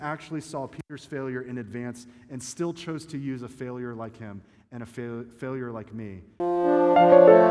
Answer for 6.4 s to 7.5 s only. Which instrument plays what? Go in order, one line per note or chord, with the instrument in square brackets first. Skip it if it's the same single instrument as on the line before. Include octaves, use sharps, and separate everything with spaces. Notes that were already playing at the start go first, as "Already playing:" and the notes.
Already playing: [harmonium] F3
D4
[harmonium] F3 [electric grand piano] F5
[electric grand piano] C#5
[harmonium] A3 [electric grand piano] A4